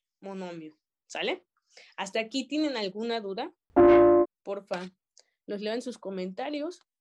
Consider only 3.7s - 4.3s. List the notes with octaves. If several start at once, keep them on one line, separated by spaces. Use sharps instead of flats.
D4 F4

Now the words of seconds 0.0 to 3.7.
monomio, ¿sale? ¿Hasta aquí tienen alguna duda?